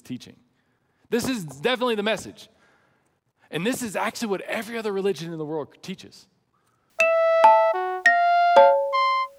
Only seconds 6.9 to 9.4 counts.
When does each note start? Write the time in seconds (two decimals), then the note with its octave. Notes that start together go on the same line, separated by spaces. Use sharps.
7.00 E5 E7
7.44 A5
7.74 F#4
8.06 F5 A#6
8.56 C#5 A5
8.93 C6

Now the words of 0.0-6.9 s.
teaching. This is definitely the message. And this is actually what every other religion in the world teaches.